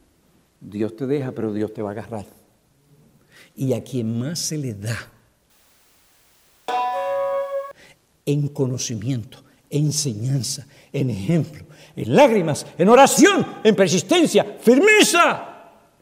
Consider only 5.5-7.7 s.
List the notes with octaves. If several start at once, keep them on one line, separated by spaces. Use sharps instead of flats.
B3
C#5